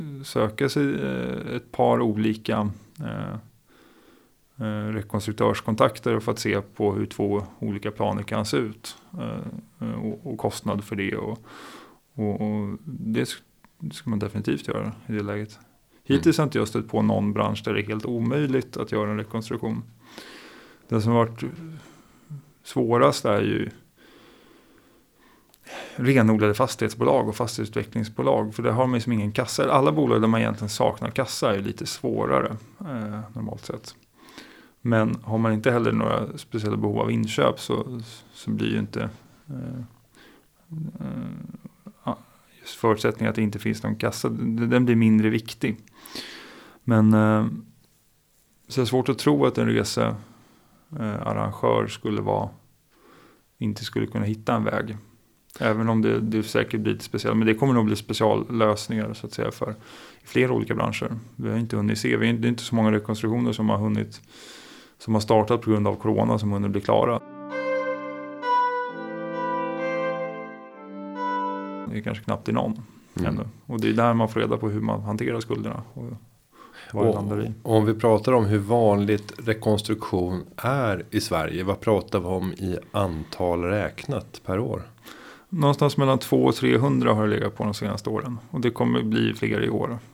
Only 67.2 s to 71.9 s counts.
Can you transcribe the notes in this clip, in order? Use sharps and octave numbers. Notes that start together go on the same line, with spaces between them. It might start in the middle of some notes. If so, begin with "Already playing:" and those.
Already playing: C3 G3 D4
C5
B4
E3 A3 C4 G4
B4
C5
G3 D4 A4
B4